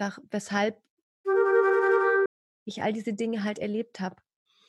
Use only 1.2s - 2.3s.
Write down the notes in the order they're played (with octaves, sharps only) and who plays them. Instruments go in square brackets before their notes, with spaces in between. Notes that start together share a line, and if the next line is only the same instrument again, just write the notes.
[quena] G4
A#4
G4
A#4
G4
A#4
G4
A#4
G4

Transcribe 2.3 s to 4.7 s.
ich all diese Dinge halt erlebt habe.